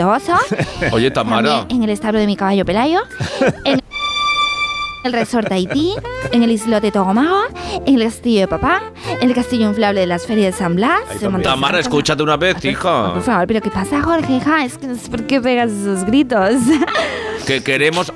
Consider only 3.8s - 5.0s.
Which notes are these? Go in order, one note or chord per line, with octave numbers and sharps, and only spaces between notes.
D6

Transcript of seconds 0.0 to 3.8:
Toboso, Oye, Tamara. también en el establo de mi caballo Pelayo, en